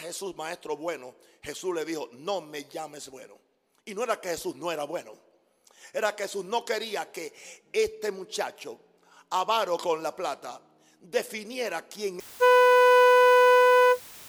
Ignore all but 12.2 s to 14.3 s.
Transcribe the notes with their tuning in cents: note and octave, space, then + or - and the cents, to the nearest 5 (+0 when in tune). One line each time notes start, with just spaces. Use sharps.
B4 +15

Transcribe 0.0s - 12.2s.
Jesús, maestro bueno, Jesús le dijo, no me llames bueno. Y no era que Jesús no era bueno, era que Jesús no quería que este muchacho, avaro con la plata, definiera quién